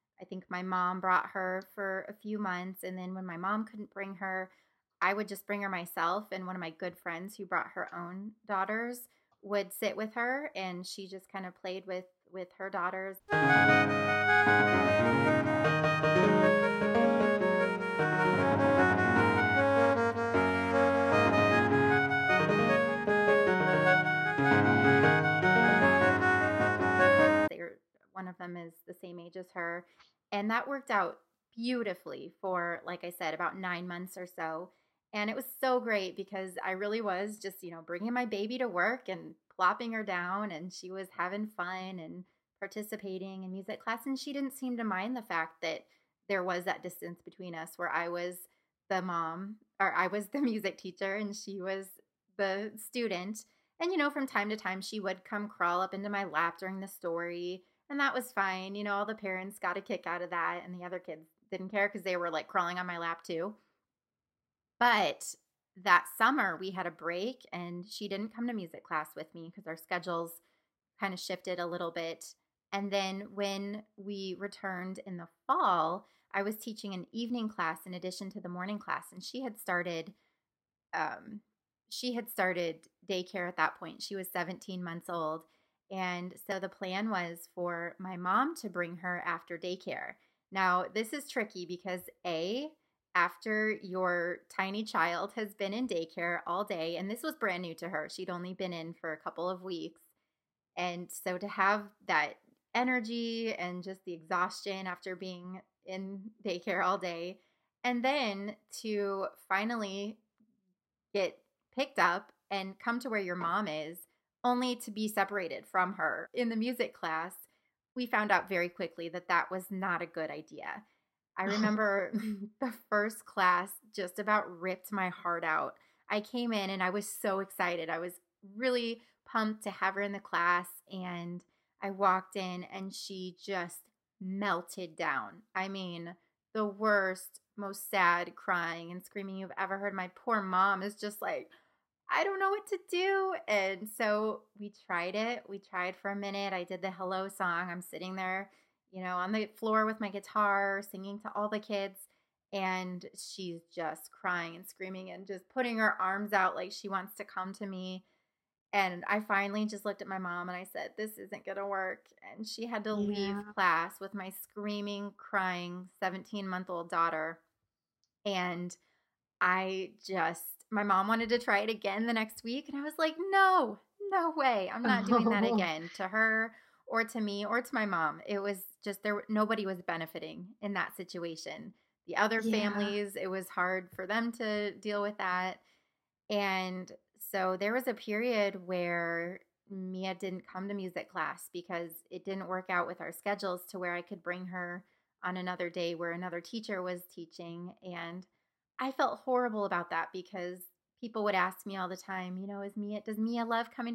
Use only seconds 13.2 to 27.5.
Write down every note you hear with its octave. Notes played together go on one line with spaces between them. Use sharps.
D#3 G#4
C#3
F#5
G#2
G#2 D#5
D#5
F#5
G#4
G#2 F#5
G#2
D#5
F#2
G#2 D#4
A#2
A#4
C#3
D#4
D#4
D#3 D#5
D#3 D#5
D#3 D#5
F#3
G#3 D#4
C#5
A#4
G#3 C#5
A#3
C#4
G#3 C#5
F#3 C#5
A#4
A#4
D#3 F#4
F#3
A#4
F#3
G#2
F#2 C#4
G#2
C#4
G#2
F#2 F#4
G#2
F#4
A#2
G#2 A#4
F#5
C#4
A#3
A#3
A#3
F#2 A#4
A#3
C#4
A#3
G#2 D#5
F#2
D#5
G#2
A#2 G#4
C#3 G#4
F#5
F#5
F#3 D#5
D#3
G#3 D#5
A#3
C#5
G#4
G#3 G#4
G#3 C#5
F#3 F#5
D#3
C#5
D#3
F#5
F#5
G#4
C#3
F#5
G#2
A#2 F#5
C#3 G#4
D#3 F#5
F#5
F#3 F#5
A#3
G#4
G#3
F#2 C#5
G#2 F#4
F#4
D#4
G#2 F#4
F#2 F#4
G#2 C#5
G#2 D#4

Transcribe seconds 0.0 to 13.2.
I think my mom brought her for a few months, and then when my mom couldn't bring her, I would just bring her myself. And one of my good friends who brought her own daughters would sit with her, and she just kind of played with with her daughters.